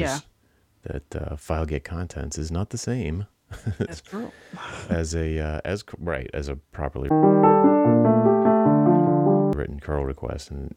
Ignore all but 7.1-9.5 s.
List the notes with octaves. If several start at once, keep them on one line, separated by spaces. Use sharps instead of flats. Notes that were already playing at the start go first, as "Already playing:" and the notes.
Already playing: D#3
G3
A4
D4
A#2
A3
G4
A3
D3
F3
D3
G3